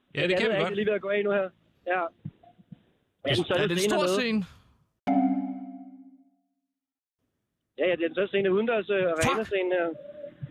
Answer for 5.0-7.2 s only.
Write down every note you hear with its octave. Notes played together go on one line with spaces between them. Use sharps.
G3 C4 C#4 F5 F#5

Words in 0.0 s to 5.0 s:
Ja, det kan vi Jeg godt. er lige ved at gå af nu her. Ja. Ja, den Er største det en stor hernede. scene?